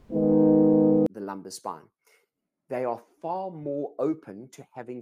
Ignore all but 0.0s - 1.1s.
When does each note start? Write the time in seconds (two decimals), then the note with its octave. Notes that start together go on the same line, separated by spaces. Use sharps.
0.11 D#3 G#3 B3 D#4